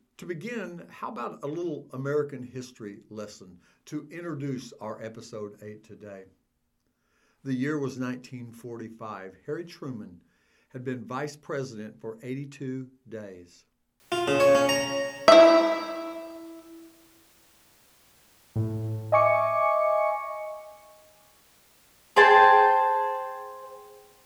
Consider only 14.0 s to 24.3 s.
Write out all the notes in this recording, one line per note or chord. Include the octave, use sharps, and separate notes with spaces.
F4
C#3
C#5
C#4
A#5
E4 E5
A2
D#5 E5 G#5 C#6 D6 C#7
G#4 C5 G5 A5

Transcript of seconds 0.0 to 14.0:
to begin, how about a little American history lesson to introduce our episode 8 today? The year was 1945. Harry Truman had been vice president for 82 days.